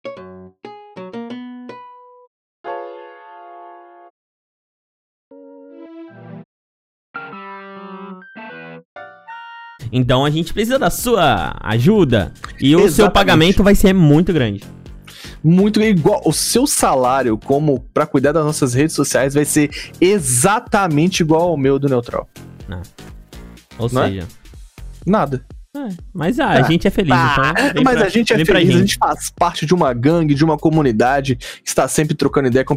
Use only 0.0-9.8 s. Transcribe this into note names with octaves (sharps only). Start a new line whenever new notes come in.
C#5
F#2
G#4
F#3
A#3
B3
B4
F4 G#4 B4 C#5 A5
C#4 A#4
E4
A#2 E3 G3 G5
C#3 A#4 G5 F6
G3 B5 E6
F#3
G6
A#3 E5 A5
E2 B4
D5 F5 F#5
A#5 F6 F#6 A#6